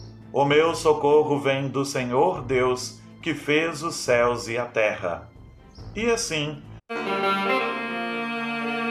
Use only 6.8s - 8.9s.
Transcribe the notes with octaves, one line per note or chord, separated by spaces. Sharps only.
A#3
D2
G3
D2 G3
D3 A#3
C4
A#3
D2
F3
D3
D3
D3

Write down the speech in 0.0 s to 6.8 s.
O meu socorro vem do Senhor Deus, que fez os céus e a terra. E assim,